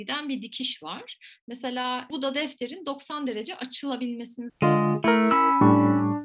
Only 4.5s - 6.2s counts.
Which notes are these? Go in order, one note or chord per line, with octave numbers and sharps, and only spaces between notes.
D3 G#3 F4 D#5
A3 E4 A#4
C#4 B5 E6
A2 G3 D4 C#6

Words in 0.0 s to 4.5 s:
giden bir dikiş var. Mesela bu da defterin 90 derece açılabilmesini